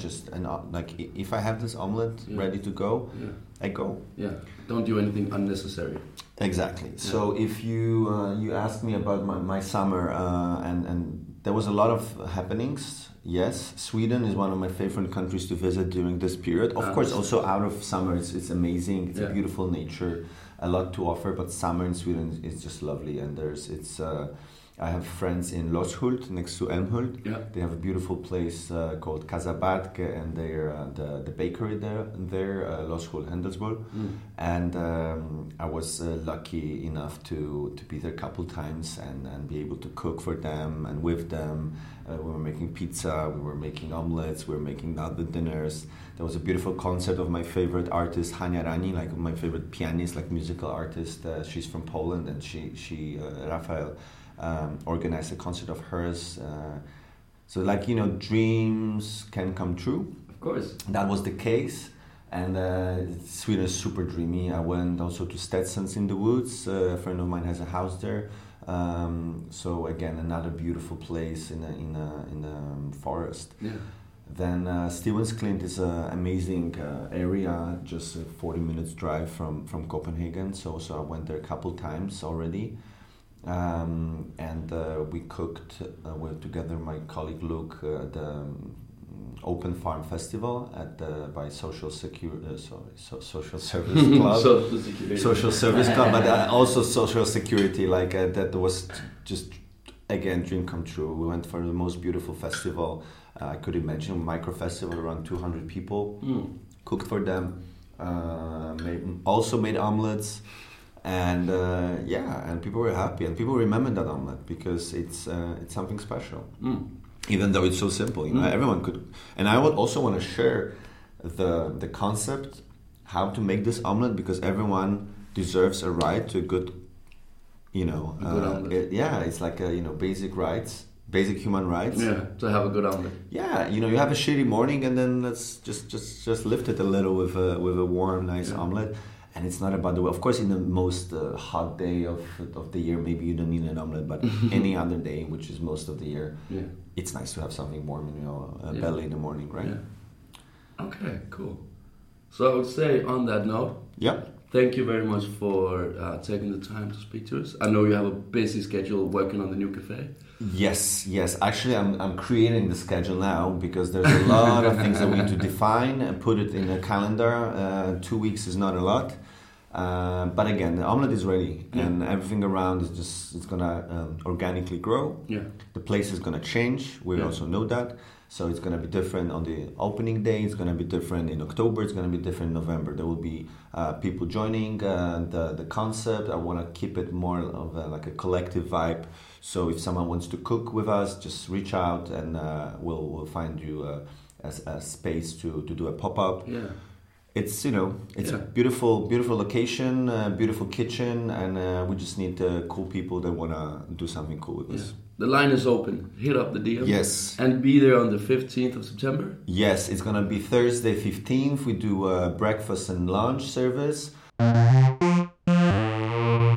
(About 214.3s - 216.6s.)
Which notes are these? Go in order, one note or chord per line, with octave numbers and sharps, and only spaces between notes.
A#2
A#2
C3
F3
F3
G2
A2
A#2
A#2